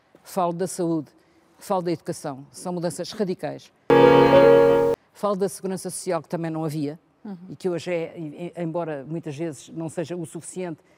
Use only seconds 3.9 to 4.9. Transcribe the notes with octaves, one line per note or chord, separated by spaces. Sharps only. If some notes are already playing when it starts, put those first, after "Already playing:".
Already playing: C#3 F3 A#3 C#4 A#4 B4
B4
C#5
A#4